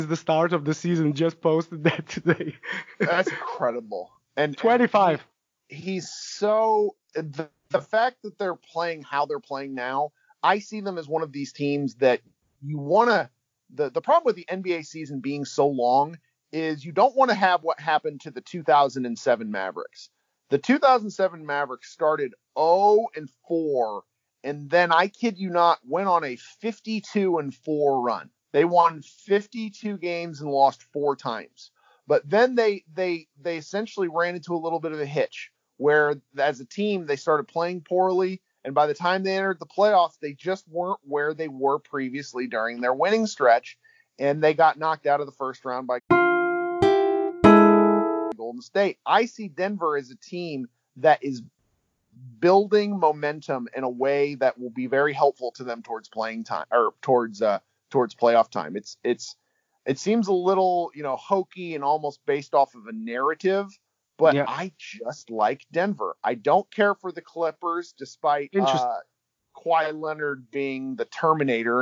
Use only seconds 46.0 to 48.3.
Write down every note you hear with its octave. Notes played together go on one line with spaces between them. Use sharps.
F4
E4 G4
G#3 E4 G#4 A4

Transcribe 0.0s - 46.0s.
the start of the season. Just posted that today. That's incredible. And 25. And he's so the the fact that they're playing how they're playing now. I see them as one of these teams that you want to the the problem with the NBA season being so long is you don't want to have what happened to the 2007 Mavericks. The 2007 Mavericks started 0 and 4 and then I kid you not went on a 52 and 4 run. They won 52 games and lost 4 times. But then they they they essentially ran into a little bit of a hitch where as a team they started playing poorly and by the time they entered the playoffs, they just weren't where they were previously during their winning stretch. And they got knocked out of the first round by